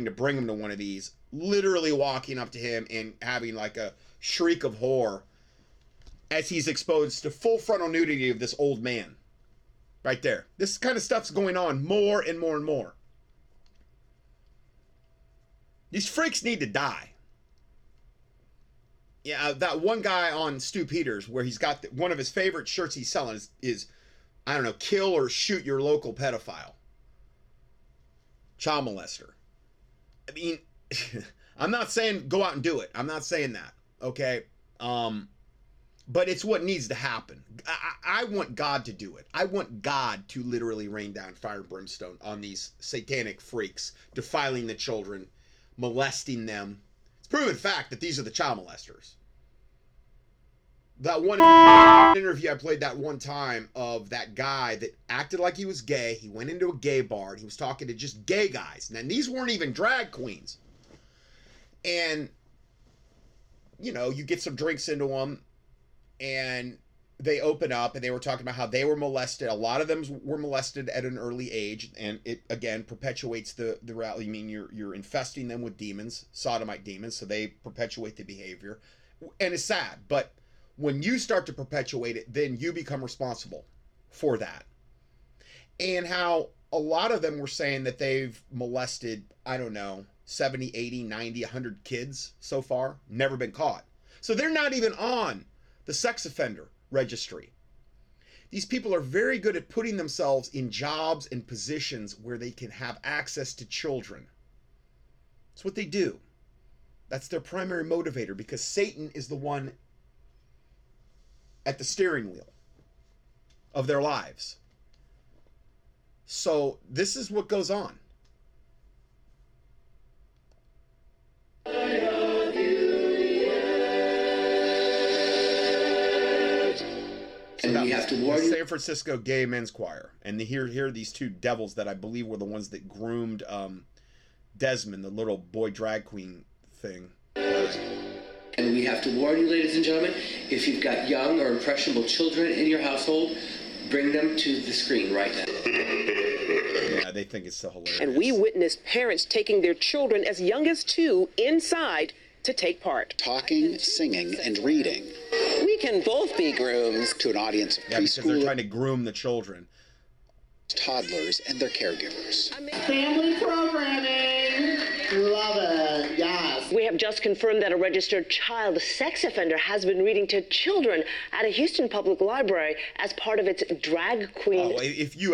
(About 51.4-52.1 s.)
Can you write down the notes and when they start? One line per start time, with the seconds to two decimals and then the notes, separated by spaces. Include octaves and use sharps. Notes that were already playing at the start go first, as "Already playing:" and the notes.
Already playing: E4
51.66 A5 D6
51.76 C6 E6
51.86 A5 D6
51.97 G5 C6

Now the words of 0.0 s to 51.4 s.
to bring him to one of these, literally walking up to him and having like a shriek of horror as he's exposed to full frontal nudity of this old man. Right there. This kind of stuff's going on more and more and more. These freaks need to die. Yeah, uh, that one guy on Stew Peters, where he's got the, one of his favorite shirts he's selling is, is, I don't know, kill or shoot your local pedophile, child molester. I mean, I'm not saying go out and do it. I'm not saying that. Okay, um, but it's what needs to happen. I, I want God to do it. I want God to literally rain down fire and brimstone on these satanic freaks, defiling the children, molesting them. It's proven fact that these are the child molesters. That one